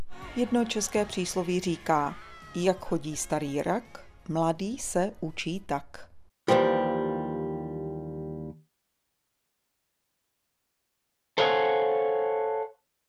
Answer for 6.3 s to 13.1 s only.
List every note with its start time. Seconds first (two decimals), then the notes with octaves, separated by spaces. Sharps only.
6.48 D#2 A2 E3 F3 G3
11.38 A4 C5 C#5 F5 F#5 G#5